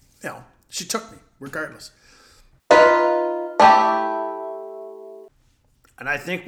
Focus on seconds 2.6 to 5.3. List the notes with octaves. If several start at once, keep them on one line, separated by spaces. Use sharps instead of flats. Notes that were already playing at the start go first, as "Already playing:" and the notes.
D#4 F4 B4
A3 E4 G4